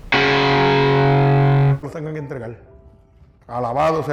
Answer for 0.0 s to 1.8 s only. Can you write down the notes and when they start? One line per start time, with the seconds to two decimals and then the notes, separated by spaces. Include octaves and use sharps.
0.14 C#3 F#4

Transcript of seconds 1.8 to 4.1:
los tenga que entregar. Alabado sea